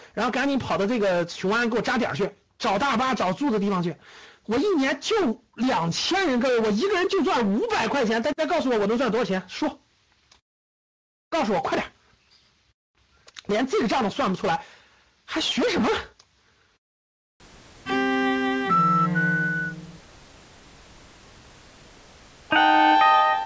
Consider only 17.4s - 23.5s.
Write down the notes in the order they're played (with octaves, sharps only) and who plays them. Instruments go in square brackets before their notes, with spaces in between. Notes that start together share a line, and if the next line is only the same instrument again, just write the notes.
[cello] C4 G4
[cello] D#3 F3 [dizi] E6
[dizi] F#6
[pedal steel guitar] D#4 F#5 [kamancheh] G5 A5
[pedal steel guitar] D#5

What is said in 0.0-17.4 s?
然后赶紧跑到这个雄安给我扎点去，找大巴，找住的地方去。我一年就两千人，各位，我一个人就赚五百块钱。大家告诉我，我能赚多少钱？说，告诉我，快点！连这个账都算不出来，还学什么？